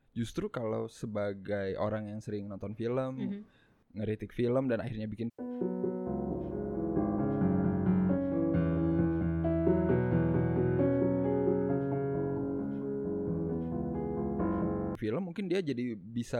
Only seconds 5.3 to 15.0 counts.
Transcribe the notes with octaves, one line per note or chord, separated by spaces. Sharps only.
B3
F#3
F#3
C#2
G#1
G#3
E3
G#1
C#3
F#2
F#2
F#2
C#4
E3
E2
E3
E2
E2
E4
F#3
B2
E2
B2
B2
C#4
F#3
G#4
F#3
C#3
C#3
F#1
C#3
G#3
G#3
F#1
E2
B3
C#2
G#4
C#2
F#1
F#1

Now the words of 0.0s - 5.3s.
justru kalau sebagai orang yang sering nonton film Mhm. ngeritik film dan akhirnya bikin